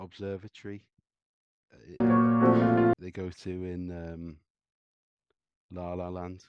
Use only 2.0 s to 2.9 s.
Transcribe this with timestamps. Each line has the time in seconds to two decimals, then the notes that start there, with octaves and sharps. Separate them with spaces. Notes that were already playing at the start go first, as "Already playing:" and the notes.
Already playing: A#2 F#3 A#3
2.10 C#5
2.41 A#2 F3 A3 C4 F#4
2.62 F4
2.77 F4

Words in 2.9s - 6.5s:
they go to in um, La La Land,